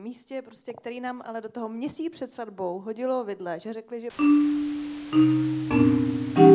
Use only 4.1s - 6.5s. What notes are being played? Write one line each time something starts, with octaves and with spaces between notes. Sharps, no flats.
D4
C3 D#4
F2 A#2 B3 C4 D4
E3 G3 C#4 D#4 G4 F#5